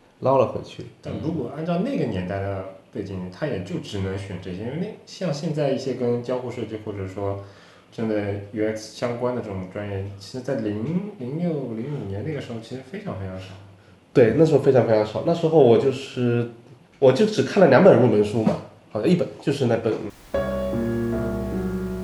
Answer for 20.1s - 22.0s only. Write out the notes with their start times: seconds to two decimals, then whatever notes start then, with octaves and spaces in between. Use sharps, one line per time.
20.34 C2 C#5
20.73 A#2
21.12 C2
21.52 F#3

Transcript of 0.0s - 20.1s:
捞了回去。但如果按照那个年代的背景，他也就只能选这些，因为那像现在一些跟交互设计或者说真的 UX 相关的这种专业，其实，在零 零六零五年那个时候，其实非常非常少。对，那时候非常非常少。那时候我就是，我就只看了两本入门书嘛，好像一本就是那本